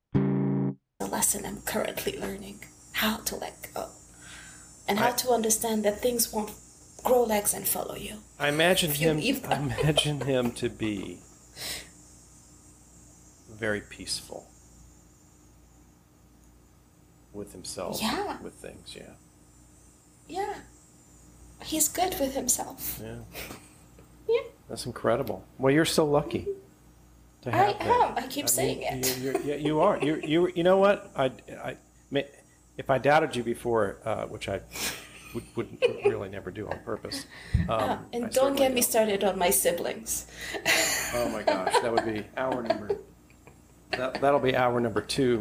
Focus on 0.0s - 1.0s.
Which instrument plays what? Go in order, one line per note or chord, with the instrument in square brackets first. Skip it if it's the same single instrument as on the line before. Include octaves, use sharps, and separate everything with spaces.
[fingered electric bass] C#3 G3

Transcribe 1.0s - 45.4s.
a lesson I'm currently learning how to let go and how I- to understand that things won't grow legs and follow you. I imagine him. I imagine him to be very peaceful with himself, Yeah. with things. Yeah, Yeah. He's good with himself. yeah. Yeah. That's incredible. Well, you're so lucky to I have that. am. I keep I saying mean, it. You, you're, yeah, you are. You, you, you know what? I, I, if I doubted you before, uh, which I would, would really never do on purpose. Um, Ah, I and don't certainly get me started on my siblings. Oh my gosh, that would be hour number. That, that'll be hour number two,